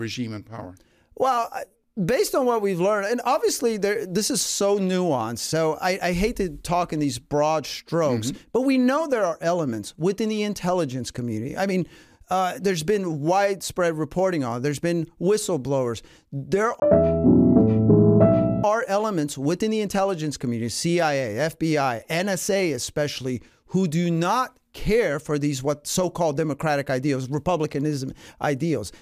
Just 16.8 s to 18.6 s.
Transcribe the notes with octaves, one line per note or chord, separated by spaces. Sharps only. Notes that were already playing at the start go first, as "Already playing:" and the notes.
D5
E2 E5
B2 F#3 C#4 E4
A2
E3 G#3
B1 E5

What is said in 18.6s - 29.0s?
are elements within the intelligence community, CIA, FBI, NSA especially, who do not care for these what so-called democratic ideals, republicanism ideals.